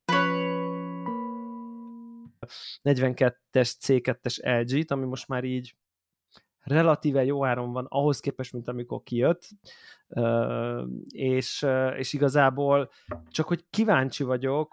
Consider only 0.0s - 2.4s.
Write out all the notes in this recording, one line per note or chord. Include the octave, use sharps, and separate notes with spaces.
F3 C#4 B4 C#5
A#3 B5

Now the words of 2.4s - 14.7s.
42-es C2-es LG-t, ami most már így relatíve jó áron van ahhoz képest, mint amikor kijött, és, és igazából csak hogy kíváncsi vagyok,